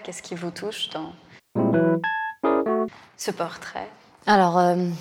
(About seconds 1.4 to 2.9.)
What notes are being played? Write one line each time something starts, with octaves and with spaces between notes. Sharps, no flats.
A#2 G3 G#3 C4 E4
E3 F#3 E4 B4
A5 G#6
C#4 E4 G#4 A#4 C5 D5
A3 F#4